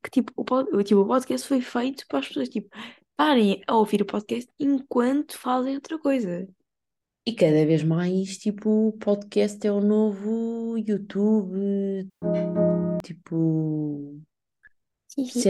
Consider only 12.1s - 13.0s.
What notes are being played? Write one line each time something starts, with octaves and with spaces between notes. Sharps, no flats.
F3 G#3 D#4
F3 G#3 D#4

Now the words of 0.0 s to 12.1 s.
que tipo, o, pod- o- tipo, o podcast foi feito para as pessoas tipo, parem a ouvir o podcast enquanto fazem outra coisa. E cada vez mais, tipo, podcast é o novo YouTube,